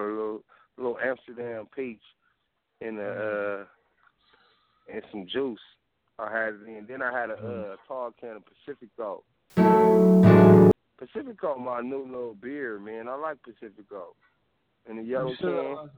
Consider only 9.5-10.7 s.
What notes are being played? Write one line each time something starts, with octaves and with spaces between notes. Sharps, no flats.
F#3 A3 E4
A2 E3 G#3 D4 F#4